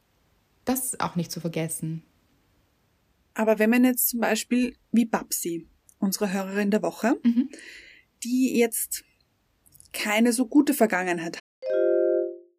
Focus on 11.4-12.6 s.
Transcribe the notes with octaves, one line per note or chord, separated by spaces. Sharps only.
F4 G4 C5 D#5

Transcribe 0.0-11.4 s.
Das ist auch nicht zu vergessen. Aber wenn man jetzt zum Beispiel wie Babsi, unsere Hörerin der Woche, mhm die jetzt keine so gute Vergangenheit